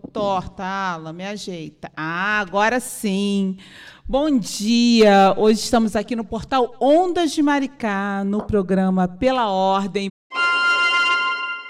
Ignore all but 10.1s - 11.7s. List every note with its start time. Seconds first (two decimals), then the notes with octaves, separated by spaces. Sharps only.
10.33 C6 F6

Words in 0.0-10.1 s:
torta, Alan, me ajeita. Ah, agora sim. Bom dia, hoje estamos aqui no portal Ondas de Maricá, no programa Pela Ordem